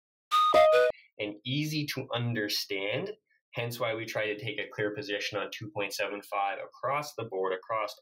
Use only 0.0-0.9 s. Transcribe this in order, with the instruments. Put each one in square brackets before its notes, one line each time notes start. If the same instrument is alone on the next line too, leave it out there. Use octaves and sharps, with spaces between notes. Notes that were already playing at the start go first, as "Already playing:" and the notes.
[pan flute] D#6
[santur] D#5 [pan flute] F5
[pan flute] B4